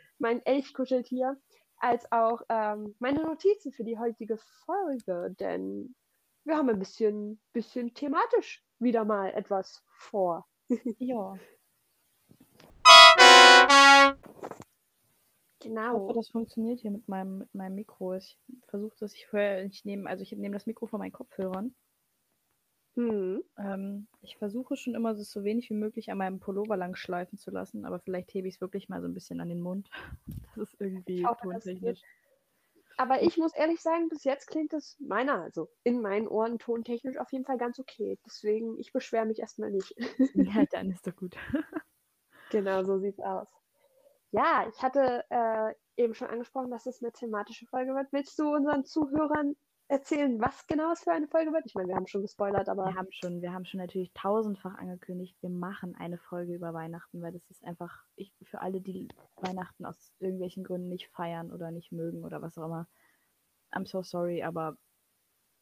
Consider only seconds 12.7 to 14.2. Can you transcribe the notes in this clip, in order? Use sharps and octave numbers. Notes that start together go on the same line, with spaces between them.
E5 F5 B5 C#6 D#6
C4 C#4 F4 F#4 B4
C#4